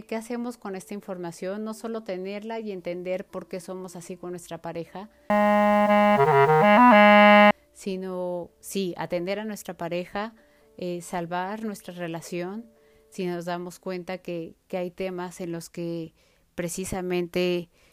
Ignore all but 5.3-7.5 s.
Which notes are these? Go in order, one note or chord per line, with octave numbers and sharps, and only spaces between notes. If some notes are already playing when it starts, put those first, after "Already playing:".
Already playing: G#3
G#3
C#3
D#3
C#3
D#3
G#3
B3
G#3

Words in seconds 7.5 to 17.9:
sino sí, atender a nuestra pareja, eh, salvar nuestra relación, si nos damos cuenta que, que, hay temas en los que precisamente